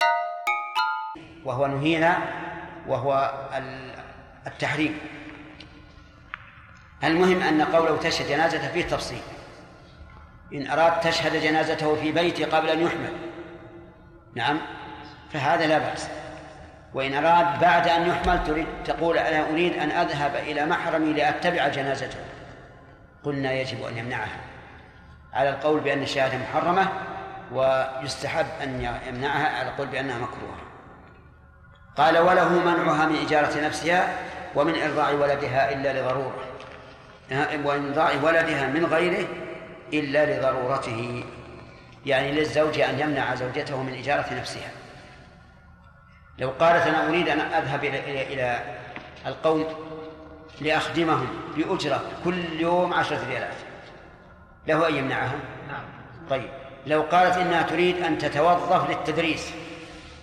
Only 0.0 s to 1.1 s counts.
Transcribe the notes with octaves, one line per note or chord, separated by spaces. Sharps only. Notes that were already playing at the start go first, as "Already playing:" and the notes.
D#5 F5 A#5 D#6 F#6 B6
G#5 D#6 C#7 D7
A5 B5 D#6 F6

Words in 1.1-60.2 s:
وهو نهينا وهو التحريم. المهم أن قوله تشهد جنازته فيه تفصيل. إن أراد تشهد جنازته في بيته قبل أن يحمل. نعم؟ فهذا لا بأس. وإن أراد بعد أن يحمل تريد تقول أنا أريد أن أذهب إلى محرمي لأتبع جنازته. قلنا يجب أن يمنعها. على القول بأن الشهادة محرمة ويستحب أن يمنعها على القول بأنها مكروهة. قال وله منعها من إجارة نفسها ومن إرضاع ولدها إلا لضرورة. ومن إرضاع ولدها من غيره إلا لضرورته. يعني للزوج أن يمنع زوجته من إجارة نفسها. لو قالت أنا أريد أن أذهب إلى إلى, إلى القوم لأخدمهم بأجرة كل يوم عشرة ريالات له أن يمنعها نعم. طيب. لو قالت إنها تريد أن تتوظف للتدريس